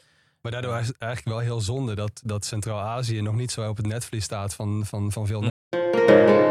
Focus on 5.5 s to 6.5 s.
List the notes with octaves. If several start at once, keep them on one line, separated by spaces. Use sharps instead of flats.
F3
A#3 A#4
G#2 C#3 F3 D#5
G#3 A4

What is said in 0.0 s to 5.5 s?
Maar daardoor is het eigenlijk wel heel zonde dat, dat Centraal-Azië nog niet zo op het netvlies staat van, van, van veel Mhm.